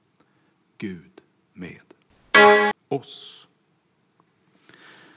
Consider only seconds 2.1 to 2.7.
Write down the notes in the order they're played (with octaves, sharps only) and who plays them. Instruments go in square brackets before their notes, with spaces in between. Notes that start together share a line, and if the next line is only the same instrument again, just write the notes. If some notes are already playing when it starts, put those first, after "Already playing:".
[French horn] G#3 [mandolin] C#4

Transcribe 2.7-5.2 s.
oss.